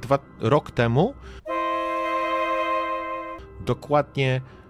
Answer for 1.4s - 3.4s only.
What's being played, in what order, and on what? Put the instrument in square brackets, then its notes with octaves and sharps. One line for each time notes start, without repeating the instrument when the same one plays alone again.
[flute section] E4 C5 D#5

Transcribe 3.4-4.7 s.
dokładnie